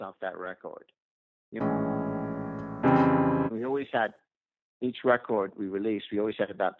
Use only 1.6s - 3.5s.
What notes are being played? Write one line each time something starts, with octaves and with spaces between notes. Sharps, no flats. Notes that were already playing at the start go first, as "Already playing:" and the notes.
Already playing: A#1 A2 E3 G#3 C#4
F2 C#3 E3 G3 C4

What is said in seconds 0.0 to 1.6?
off that record. You